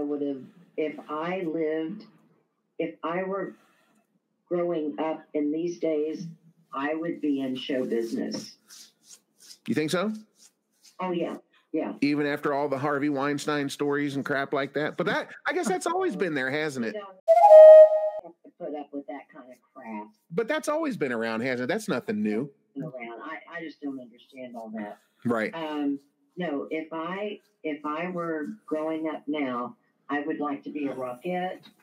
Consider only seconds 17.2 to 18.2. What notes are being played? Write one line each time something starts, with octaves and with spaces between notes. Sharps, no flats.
E5
F5
G#5
D#5